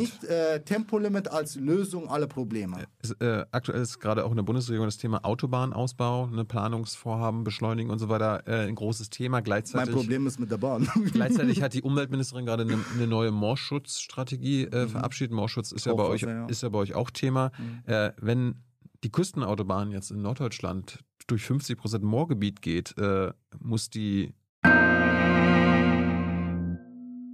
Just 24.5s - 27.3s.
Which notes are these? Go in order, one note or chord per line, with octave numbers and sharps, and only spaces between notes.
F2 A#2 F3 B3 D#4 G6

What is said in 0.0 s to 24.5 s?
nicht äh, Tempolimit als Lösung aller Probleme. Es, äh, aktuell ist gerade auch in der Bundesregierung das Thema Autobahnausbau, ne, Planungsvorhaben beschleunigen und so weiter äh, ein großes Thema. Gleichzeitig mein Problem ist mit der Bahn. gleichzeitig hat die Umweltministerin gerade eine, eine neue Moorschutzstrategie äh, mhm. verabschiedet. Moorschutz ist ja bei euch ja. ist ja bei euch auch Thema. Mhm. Äh, wenn die Küstenautobahn jetzt in Norddeutschland durch 50 Prozent Moorgebiet geht, äh, muss die